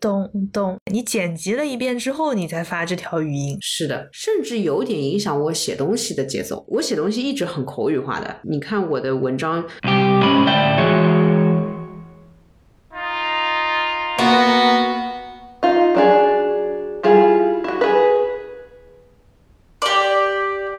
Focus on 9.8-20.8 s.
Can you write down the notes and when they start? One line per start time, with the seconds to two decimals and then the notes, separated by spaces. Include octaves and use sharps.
9.84 C2 G4
10.23 G#2 C#4 B5
10.47 D2 A2 D5 E5 G5
10.78 E3 G#3 F#4 G#4 C#5
12.91 D#4 F4
14.19 A#3 B3 F#4
15.63 D#4 F4
15.95 F#3 D4 G#4
17.03 G3 E4 F4 G#4
17.64 E4 F#4
17.81 G#4 B4
19.82 G4 D5